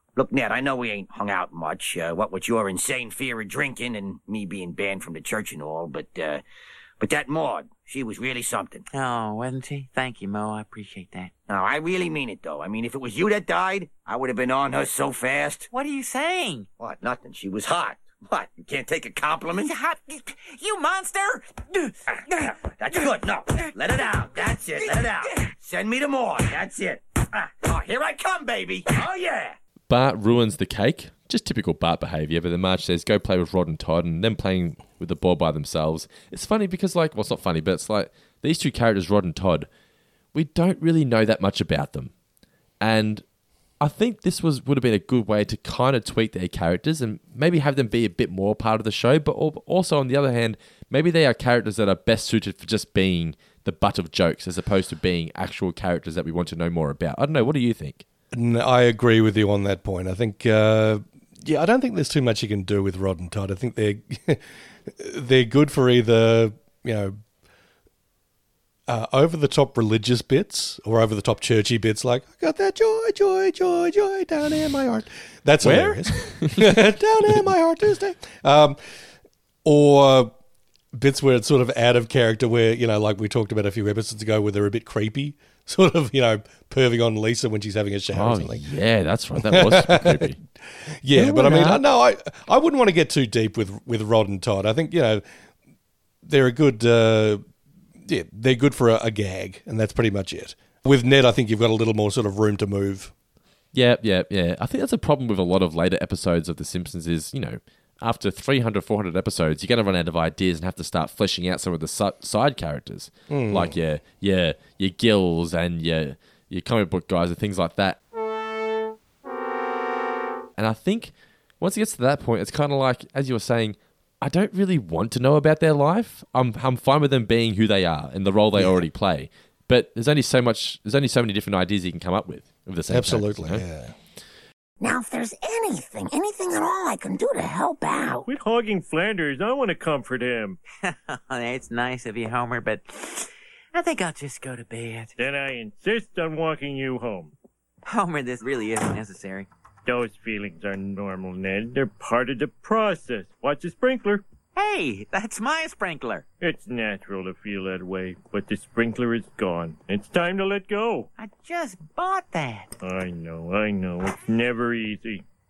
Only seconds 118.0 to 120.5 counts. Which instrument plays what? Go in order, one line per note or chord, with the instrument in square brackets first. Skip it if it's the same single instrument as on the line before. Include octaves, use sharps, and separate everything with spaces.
[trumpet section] A3 A4
B3 C4 F#4 G4 A4 A#4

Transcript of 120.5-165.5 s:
And I think once it gets to that point, it's kind of like, as you were saying, I don't really want to know about their life. I'm, I'm fine with them being who they are and the role they Yeah. already play. But there's only so much, there's only so many different ideas you can come up with. with the same Absolutely, yeah. Now, if there's anything, anything at all I can do to help out. Quit hogging Flanders. I want to comfort him. it's nice of you, Homer, but I think I'll just go to bed. Then I insist on walking you home. Homer, this really isn't necessary. Those feelings are normal, Ned. They're part of the process. Watch the sprinkler. Hey, that's my sprinkler. It's natural to feel that way, but the sprinkler is gone. It's time to let go. I just bought that. I know, I know. It's never easy.